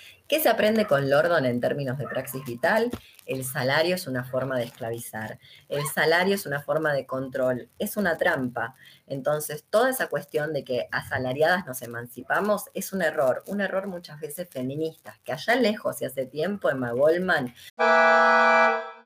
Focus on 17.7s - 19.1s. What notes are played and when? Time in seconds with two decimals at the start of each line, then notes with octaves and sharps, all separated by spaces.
17.80 A#3 B4 E5 G5 G#5 D6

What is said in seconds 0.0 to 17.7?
¿Qué se aprende con Lordon en términos de praxis vital? El salario es una forma de esclavizar, el salario es una forma de control, es una trampa. Entonces, toda esa cuestión de que asalariadas nos emancipamos es un error, un error muchas veces feminista, que allá lejos y hace tiempo Emma Goldman